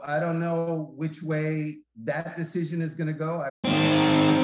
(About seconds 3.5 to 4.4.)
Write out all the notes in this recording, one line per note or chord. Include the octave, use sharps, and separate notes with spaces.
D#3 C4